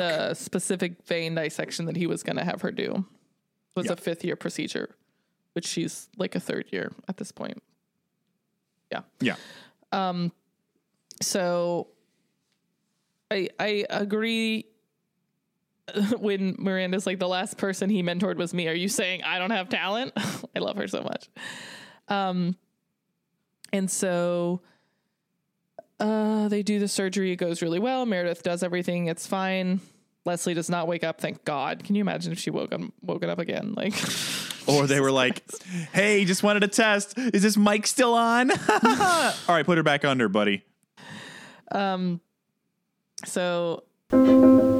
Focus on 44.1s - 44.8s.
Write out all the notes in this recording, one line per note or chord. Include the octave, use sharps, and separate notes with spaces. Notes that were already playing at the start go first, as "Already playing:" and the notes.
C4
C4
C4
C4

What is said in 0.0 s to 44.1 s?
the specific vein dissection that he was going to have her do was Yeah. a fifth year procedure, which she's like a third year at this point. Yeah. yeah, Um. so I I agree when Miranda's like the last person he mentored was me. Are you saying I don't have talent? I love her so much. Um and so uh they do the surgery, it goes really well. Meredith does everything, it's fine. Leslie does not wake up, thank God. Can you imagine if she woke up woken up again? Like Or they were like, "Hey, just wanted to test. Is this mic still on? All right, put her back under, buddy." So